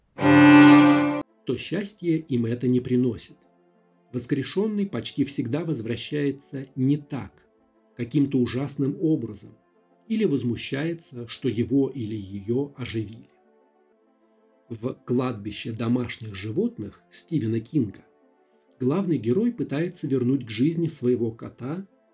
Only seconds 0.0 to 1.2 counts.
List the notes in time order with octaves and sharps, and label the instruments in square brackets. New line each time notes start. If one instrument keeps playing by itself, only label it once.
[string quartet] G2 C#3 F3 G3 D4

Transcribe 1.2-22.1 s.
то счастье им это не приносит. Воскрешенный почти всегда возвращается не так, каким-то ужасным образом, или возмущается, что его или ее оживили. В «Кладбище домашних животных» Стивена Кинга главный герой пытается вернуть к жизни своего кота,